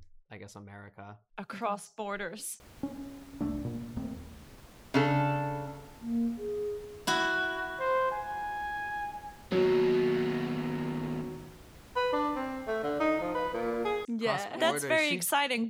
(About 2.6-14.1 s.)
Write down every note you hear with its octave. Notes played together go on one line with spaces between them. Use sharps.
C#4
F1 C2 A3 D4
A#2
D#1 D#2 A3 C4
C#3 D4 A4
A#3
G#4
E4 F#4
C5
G#5
D#2 B2 F#3
B4
D4
C4
A3
D3
D#4
F3
B4
A#2
G#4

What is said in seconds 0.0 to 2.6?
I guess, America. Across borders.